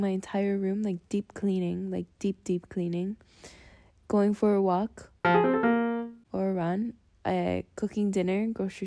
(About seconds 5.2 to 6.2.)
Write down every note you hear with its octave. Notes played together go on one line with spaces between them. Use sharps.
F3
G#4
C4
A4
A#3